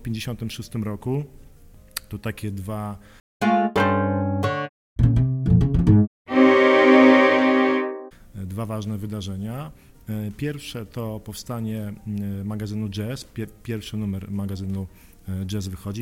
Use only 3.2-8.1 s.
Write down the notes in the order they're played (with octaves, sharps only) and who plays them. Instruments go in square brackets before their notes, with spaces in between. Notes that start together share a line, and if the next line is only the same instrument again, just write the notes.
[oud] G#3 A3 F4
[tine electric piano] G2 C#4 [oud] A4 B4 C5
[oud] D3 C#5
[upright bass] A#2 C#3
C3
F2 A#2
C#3
C#3 F3
G#2
[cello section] C4 D#4 G4 A#4 C#5